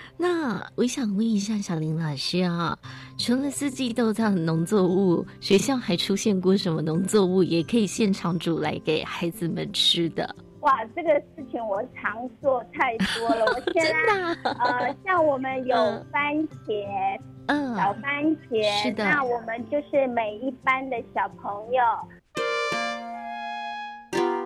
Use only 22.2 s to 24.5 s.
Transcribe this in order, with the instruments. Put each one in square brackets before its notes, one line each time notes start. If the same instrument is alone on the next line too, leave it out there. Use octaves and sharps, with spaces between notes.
[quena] A#4 [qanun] C5 [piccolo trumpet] D5
[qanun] A#3 [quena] F5
[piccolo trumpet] G#5
[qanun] B3 F4 G4 [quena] A#5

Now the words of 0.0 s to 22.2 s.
那我想问一下小林老师啊，除了四季豆这样的农作物，学校还出现过什么农作物也可以现场煮来给孩子们吃的？哇，这个事情我常做太多了。我 现在呃，像我们有番茄，嗯，小番茄，是的。那我们就是每一班的小朋友